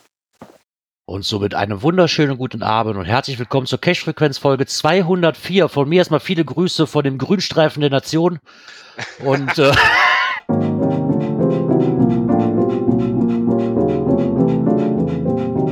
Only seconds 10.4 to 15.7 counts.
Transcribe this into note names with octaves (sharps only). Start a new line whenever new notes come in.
G#2 D#3 F#3 A#3 C#4
C3 D#3 G3 A#3 C#4
D3 F3 A3 C#4
C3 E3 G#3 C4 F4
C3 D#3 F#3 B3 E4
C2 A#2 F3 A#3
A2 F3 A#3 D4 F4
B2 G3 C4 F4
C2 A#2 F#3
A#2 F3 A#3
A#2 G3 A#3 C#4 F4
D#2 C#3 F#3
E2 C3 F3 A3 C#4
C3 E3 A3
C#3 F#3 A3 D4 F4
F2 C#3 E3
A#2 G3 C4
C3 D#3 F#3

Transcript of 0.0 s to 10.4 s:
Und somit einen wunderschönen guten Abend und herzlich willkommen zur Cache-Frequenz Folge 204. Von mir erstmal viele Grüße von dem Grünstreifen der Nation. Und, äh,